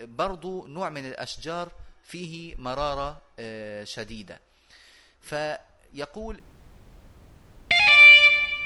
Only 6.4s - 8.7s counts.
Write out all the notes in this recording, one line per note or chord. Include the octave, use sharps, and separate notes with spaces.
F5
G#5
D5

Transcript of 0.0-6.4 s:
آه، برضو نوع من الأشجار فيه مرارة شديدة. فيقول